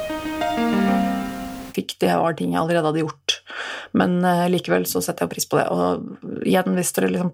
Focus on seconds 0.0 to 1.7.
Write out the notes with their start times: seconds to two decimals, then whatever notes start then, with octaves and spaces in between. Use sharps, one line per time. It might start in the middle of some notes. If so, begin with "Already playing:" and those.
Already playing: D#5
0.10 D#4
0.25 D#4
0.41 D#4 F5
0.57 A#3
0.73 G3
0.88 C4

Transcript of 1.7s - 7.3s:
fikk, det var ting jeg allerede hadde gjort. Men likevel så setter jeg pris på det. Og igjen, hvis dere liksom